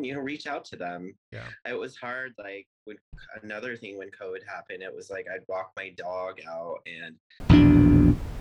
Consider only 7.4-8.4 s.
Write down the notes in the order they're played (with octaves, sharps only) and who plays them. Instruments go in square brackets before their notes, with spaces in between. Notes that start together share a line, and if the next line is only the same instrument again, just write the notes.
[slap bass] A#1 E2 B2 D4